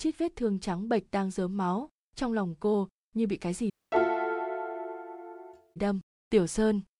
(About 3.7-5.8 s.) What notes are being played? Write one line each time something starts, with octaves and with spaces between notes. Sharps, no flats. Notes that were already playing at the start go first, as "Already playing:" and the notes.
F4 F#4 A4 E5